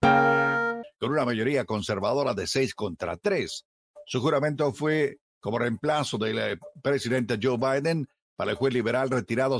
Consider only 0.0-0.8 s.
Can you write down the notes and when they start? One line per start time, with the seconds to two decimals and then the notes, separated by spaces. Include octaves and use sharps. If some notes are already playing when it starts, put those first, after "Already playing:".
0.03 C#3 A#3 A#4 G5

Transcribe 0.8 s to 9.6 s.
con una mayoría conservadora de 6 contra 3. Su juramento fue como reemplazo del eh, presidente Joe Biden para el juez liberal retirado